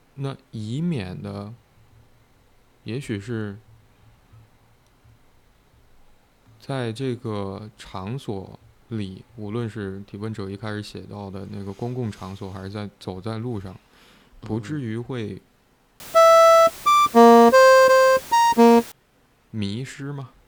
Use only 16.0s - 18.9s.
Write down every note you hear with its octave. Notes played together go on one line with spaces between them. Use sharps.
E5
D6
A#3
C5
C5
A#5
A#3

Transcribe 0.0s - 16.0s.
那以免的，也许是，在这个场所里，无论是提问者一开始写到的那个公共场所，还是在走在路上，不至于会